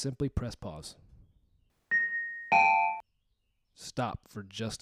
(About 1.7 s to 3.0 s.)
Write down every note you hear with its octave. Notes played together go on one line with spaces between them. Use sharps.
A#6
F5 G5 A5 D7 D#7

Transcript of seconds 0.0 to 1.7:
simply press pause.